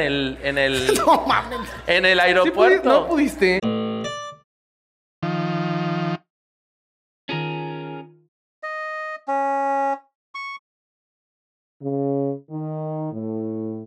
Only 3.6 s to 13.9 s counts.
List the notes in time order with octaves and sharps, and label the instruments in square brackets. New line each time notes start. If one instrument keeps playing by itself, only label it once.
[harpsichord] A1
D5
[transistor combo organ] D#3 F3
[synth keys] D#3 F4 [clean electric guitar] C#4 G#4 A#4
[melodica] D#5
C#4
C#6
[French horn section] C#3
D#3
A2